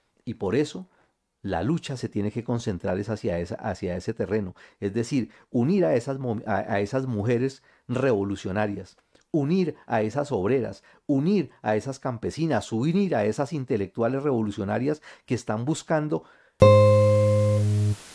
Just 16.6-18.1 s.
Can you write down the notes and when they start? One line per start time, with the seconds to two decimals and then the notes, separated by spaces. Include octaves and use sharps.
16.62 G#2 C5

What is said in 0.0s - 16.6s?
Y por eso la lucha se tiene que concentrar hacia, hacia ese terreno, es decir, unir a esas, a, esas mujeres revolucionarias, unir a esas obreras, unir a esas campesinas, unir a esas intelectuales revolucionarias que están buscando